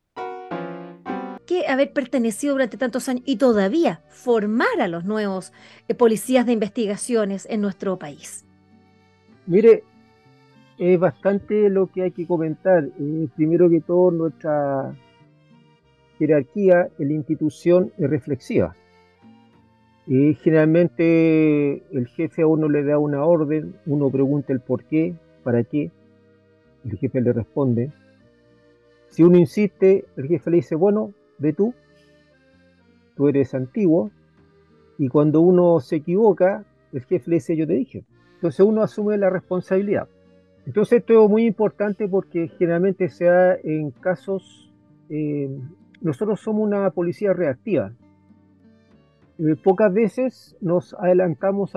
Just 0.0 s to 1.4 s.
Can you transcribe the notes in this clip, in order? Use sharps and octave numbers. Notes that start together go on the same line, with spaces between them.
F#4 A#4 B5
E3 F3 C#4 E4 F4
G3 B3 C4 F#4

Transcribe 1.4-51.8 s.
¿Qué haber pertenecido durante tantos años y todavía formar a los nuevos eh, policías de investigaciones en nuestro país? Mire, es bastante lo que hay que comentar. primero que todo, nuestra jerarquía en la institución es reflexiva y generalmente el jefe a uno le da una orden, uno pregunta el por qué, para qué, el jefe le responde. Si uno insiste, el jefe le dice, bueno, ve tú, tú eres antiguo, y cuando uno se equivoca, el jefe le dice, yo te dije. Entonces uno asume la responsabilidad. Entonces esto es muy importante porque generalmente se da en casos, eh, nosotros somos una policía reactiva, eh, pocas veces nos adelantamos